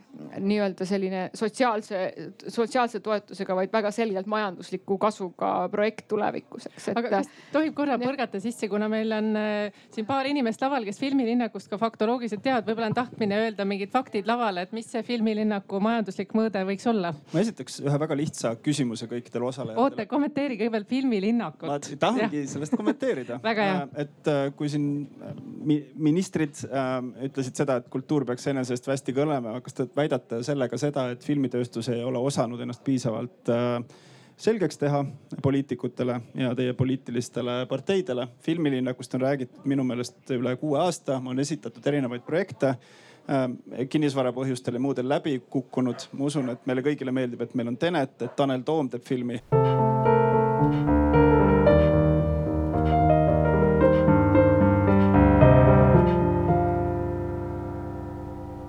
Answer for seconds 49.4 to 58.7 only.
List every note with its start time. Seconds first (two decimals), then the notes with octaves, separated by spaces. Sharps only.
49.52 C3 A4
49.79 A3
50.05 A3 A#4
50.33 A3
50.59 D3
50.87 D2
51.13 D3 A#4
51.31 A4
51.40 G3
51.48 A#4
51.66 D#2 D5
51.93 D#2
52.20 D#2
52.46 D#2
52.73 D#2 F5
52.92 F5
53.00 D#2
53.10 D#5
53.27 D#2 D5
53.45 A#4
53.53 G3
53.62 A#4
53.81 D#3 C5
54.08 G2
54.34 D#3 C5
54.61 G2
54.87 G3
55.14 D2
55.41 C3 D#5
55.67 G3
55.94 F3
56.21 G2
56.48 F3 F5